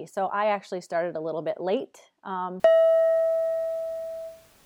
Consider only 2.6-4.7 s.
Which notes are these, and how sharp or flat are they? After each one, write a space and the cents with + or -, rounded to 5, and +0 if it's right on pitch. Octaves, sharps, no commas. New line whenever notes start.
E5 -15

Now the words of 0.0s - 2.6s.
So I actually started a little bit late. Um,